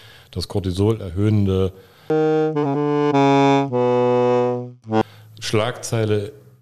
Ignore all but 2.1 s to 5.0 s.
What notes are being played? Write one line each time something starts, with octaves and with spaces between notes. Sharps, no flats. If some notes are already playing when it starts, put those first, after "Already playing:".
Already playing: D#3
D3
C#3
D3
C#3
B2
A2